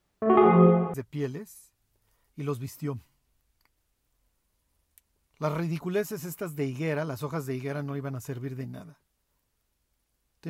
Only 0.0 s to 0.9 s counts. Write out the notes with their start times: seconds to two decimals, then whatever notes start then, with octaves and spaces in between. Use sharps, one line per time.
0.22 A3
0.30 F#4
0.37 G#4
0.45 F3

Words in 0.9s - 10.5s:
de pieles y los vistió. Las ridiculeces estas de higuera, las hojas de higuera no iban a servir de nada. ¿Te